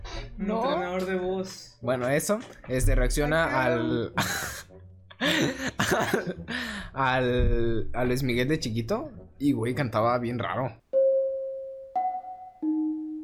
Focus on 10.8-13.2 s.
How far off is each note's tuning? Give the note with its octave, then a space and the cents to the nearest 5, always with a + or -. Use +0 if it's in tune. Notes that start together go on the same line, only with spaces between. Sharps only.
C5 +40
F#5 +0
D#4 -5